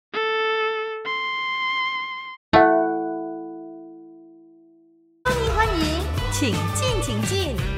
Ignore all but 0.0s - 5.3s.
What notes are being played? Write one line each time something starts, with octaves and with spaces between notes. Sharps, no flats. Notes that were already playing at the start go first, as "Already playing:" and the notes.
A4
C6
A3 E4 F#5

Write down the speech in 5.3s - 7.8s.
欢迎欢迎，请进请进